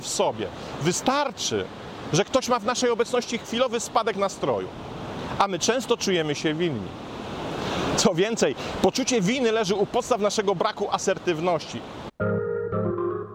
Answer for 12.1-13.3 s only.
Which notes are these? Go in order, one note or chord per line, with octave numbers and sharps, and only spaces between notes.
G#2 F3 G#3 G#4 A#4
G#2 F3 G#3 G4 A4
F4 G4
F4 G4
F#4 G#4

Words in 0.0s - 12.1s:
w sobie. Wystarczy, że ktoś ma w naszej obecności chwilowy spadek nastroju, a my często czujemy się winni. Co więcej, poczucie winy leży u podstaw naszego braku asertywności.